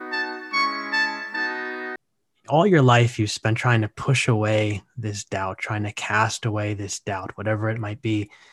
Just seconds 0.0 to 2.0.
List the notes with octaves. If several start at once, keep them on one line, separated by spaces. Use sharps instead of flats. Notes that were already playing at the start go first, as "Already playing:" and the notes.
Already playing: B3 D#4 F#4
A5
G#3 C#4 E4 C#6
A5
B3 D#4 F#4 A5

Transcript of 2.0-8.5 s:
all your life you've spent trying to push away this doubt, trying to cast away this doubt, whatever it might be.